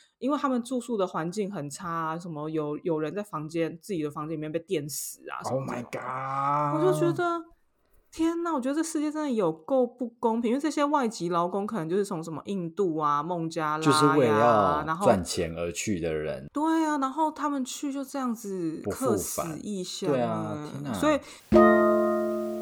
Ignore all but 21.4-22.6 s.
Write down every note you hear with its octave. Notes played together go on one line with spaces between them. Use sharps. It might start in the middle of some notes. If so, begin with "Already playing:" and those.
A3 F4 D#5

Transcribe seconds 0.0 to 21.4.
因为他们住宿的环境很差、啊，什么有有人在房间自己的房间里面被电死啊什么 Oh my god！我就觉得天呐，我觉得这世界真的有够不公平，因为这些外籍劳工可能就是从什么印度啊、孟加拉就是为了呀，然要后赚钱而去的人，对啊，然后他们去就这样子客死返异乡、对啊天哪所以